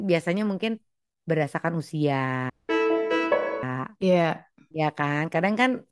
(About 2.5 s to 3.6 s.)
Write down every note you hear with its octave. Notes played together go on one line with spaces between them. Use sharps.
E4 A4
E4
E4 B4
C#5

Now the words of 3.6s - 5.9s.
iya. ya kan? Kadang kan